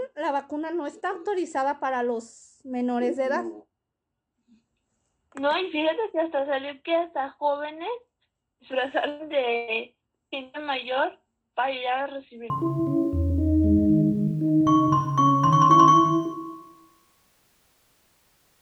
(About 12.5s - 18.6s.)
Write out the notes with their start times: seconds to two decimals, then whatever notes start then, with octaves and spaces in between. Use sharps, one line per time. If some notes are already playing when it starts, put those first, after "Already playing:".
Already playing: C#3 C6
12.62 E4
12.87 C#4
13.13 E2
13.38 D#4
13.64 G#3
13.89 D#3
14.15 D#3
14.41 D#4
14.66 C#3 C#6
14.92 C#3 C6
15.18 C#4 C#6
15.44 D#3 C6
15.53 C#6
15.62 C6
15.70 E4 C#6
15.79 C6
15.88 C#6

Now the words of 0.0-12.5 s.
la vacuna no está autorizada para los menores de edad. No, y fíjate que hasta salió que hasta jóvenes disfrazaron de gente mayor para ir a recibir